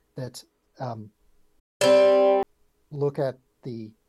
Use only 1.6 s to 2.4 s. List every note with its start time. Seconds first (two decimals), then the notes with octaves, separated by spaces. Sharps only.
1.81 G3 C4 D5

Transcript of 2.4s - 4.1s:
look at the